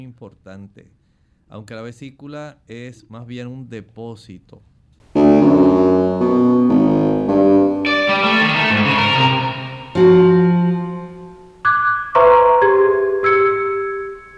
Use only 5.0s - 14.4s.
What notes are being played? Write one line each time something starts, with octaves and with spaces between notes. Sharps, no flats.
D2
F#2
B2
G#1
G2
D5
G3
A3
D#3
A3
G#2
C#3
A#4
C3
F3 F#4
D6 F#6 G#6
B4 C5 E5 A#5 C6 C#6
G4 G#4 G#6
G4 E6 G#6 C#7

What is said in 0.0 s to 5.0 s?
importante. Aunque la vesícula es más bien un depósito,